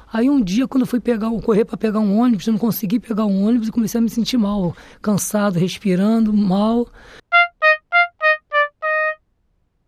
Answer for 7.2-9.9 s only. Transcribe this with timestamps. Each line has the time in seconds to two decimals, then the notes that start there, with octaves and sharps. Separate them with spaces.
7.34 F5
7.63 D#5
7.93 F5
8.23 D#5
8.53 D5
8.83 D#5